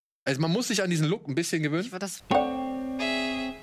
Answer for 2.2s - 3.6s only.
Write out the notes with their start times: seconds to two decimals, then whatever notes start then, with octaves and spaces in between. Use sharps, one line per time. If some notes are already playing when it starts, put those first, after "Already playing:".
2.31 A3 C4 C#5 D5 F#5 G5
2.99 G#4 E5